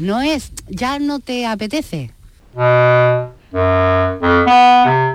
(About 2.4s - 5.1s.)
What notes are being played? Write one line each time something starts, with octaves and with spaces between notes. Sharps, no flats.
B2
F#2
F2
B3
C3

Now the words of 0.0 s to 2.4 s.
no es, ya no te apetece.